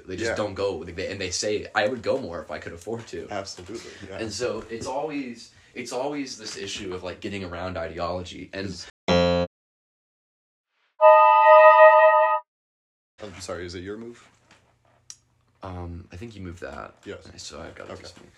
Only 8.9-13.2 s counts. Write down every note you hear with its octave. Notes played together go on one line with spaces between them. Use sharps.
F2
D#5 A5 B5 D#6